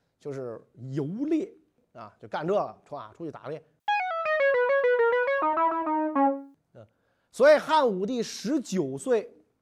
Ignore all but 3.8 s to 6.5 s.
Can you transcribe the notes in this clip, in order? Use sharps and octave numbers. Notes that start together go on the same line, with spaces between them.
G#5
F#5
E5
D#5
C#5
B4
C#5
B4
A#4
B4
C#5
D#4
E4
E4
D#4
C#4